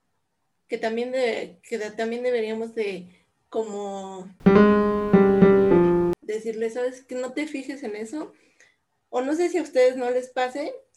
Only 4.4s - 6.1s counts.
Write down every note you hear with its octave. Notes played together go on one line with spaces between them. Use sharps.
G3
G#3
G3
G3
F3